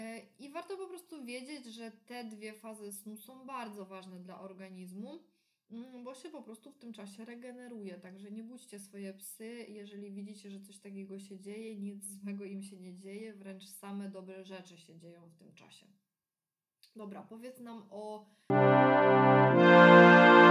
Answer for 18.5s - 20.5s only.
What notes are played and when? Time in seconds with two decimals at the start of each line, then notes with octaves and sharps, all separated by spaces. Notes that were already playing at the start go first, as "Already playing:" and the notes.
Already playing: C3 G3 D4
19.48 F3 A#3 D4 F4 C5